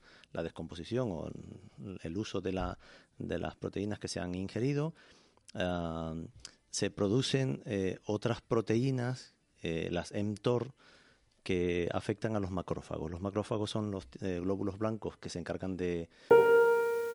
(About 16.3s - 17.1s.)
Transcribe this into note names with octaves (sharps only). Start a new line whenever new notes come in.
A#4